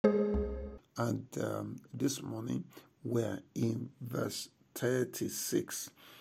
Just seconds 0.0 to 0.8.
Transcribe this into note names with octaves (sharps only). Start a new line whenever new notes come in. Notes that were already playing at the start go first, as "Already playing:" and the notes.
G#3 G#4 C5
C2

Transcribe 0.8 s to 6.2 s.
And um, this morning we're in verse 36.